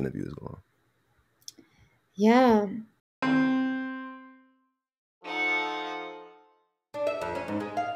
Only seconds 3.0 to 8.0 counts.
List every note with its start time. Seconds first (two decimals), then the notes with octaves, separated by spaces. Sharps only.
3.22 C4
5.24 F3 D#4 A4 F#5
6.94 D4
7.07 E5
7.21 F2
7.35 C#4
7.48 G#2
7.60 G#3
7.77 F5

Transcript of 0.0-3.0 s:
interview is gone. Yeah.